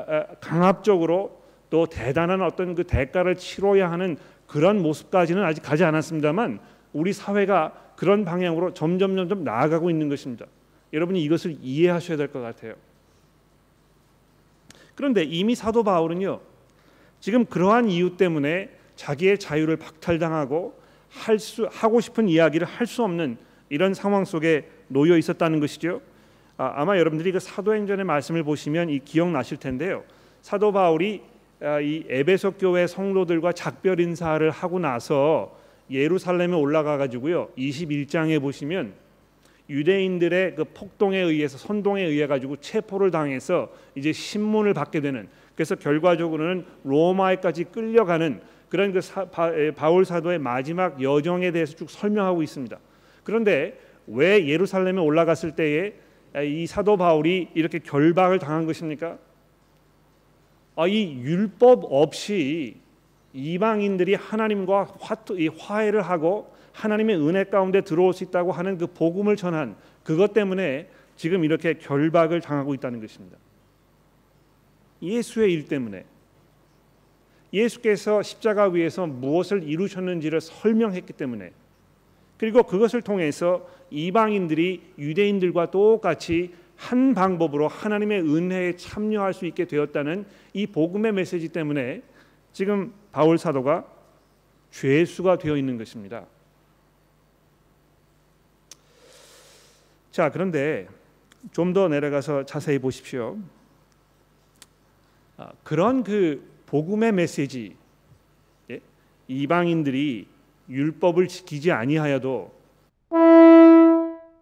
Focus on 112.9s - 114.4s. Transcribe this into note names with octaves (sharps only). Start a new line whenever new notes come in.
E4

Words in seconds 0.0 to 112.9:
강압적으로 또 대단한 어떤 그 대가를 치러야 하는 그런 모습까지는 아직 가지 않았습니다만 우리 사회가 그런 방향으로 점점 점점 나아가고 있는 것입니다. 여러분이 이것을 이해하셔야 될 것 같아요. 그런데 이미 사도 바울은요. 지금 그러한 이유 때문에 자기의 자유를 박탈당하고 할 수 하고 싶은 이야기를 할 수 없는 이런 상황 속에 놓여 있었다는 것이죠. 아, 마 여러분들이 그 사도행전의 말씀을 보시면 이 기억나실 텐데요. 사도 바울이 아, 이 에베소 교회 성도들과 작별 인사를 하고 나서 예루살렘에 올라가 가지고요. 21장에 보시면 유대인들의 그 폭동에 의해서 선동에 의해 가지고 체포를 당해서 이제 신문을 받게 되는 그래서 결과적으로는 로마에까지 끌려가는 그런 그 사, 바, 울 사도의 마지막 여정에 대해서 쭉 설명하고 있습니다. 그런데 왜 예루살렘에 올라갔을 때에 이 사도 바울이 이렇게 결박을 당한 것입니까? 아, 이 율법 없이 이방인들이 하나님과 화해를 하고 하나님의 은혜 가운데 들어올 수 있다고 하는 그 복음을 전한 그것 때문에 지금 이렇게 결박을 당하고 있다는 것입니다. 예수의 일 때문에 예수께서 십자가 위에서 무엇을 이루셨는지를 설명했기 때문에 그리고 그것을 통해서 이방인들이 유대인들과 똑같이 한 방법으로 하나님의 은혜에 참여할 수 있게 되었다는 이 복음의 메시지 때문에 지금 바울 사도가 죄수가 되어 있는 것입니다. 자, 그런데 좀 더 내려가서 자세히 보십시오. 아, 그런 그 복음의 메시지, 예? 이방인들이 율법을 지키지 아니하여도